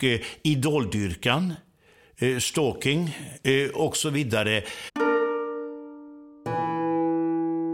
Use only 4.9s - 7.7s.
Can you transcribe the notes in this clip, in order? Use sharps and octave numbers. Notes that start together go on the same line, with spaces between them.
D4 A#4
E3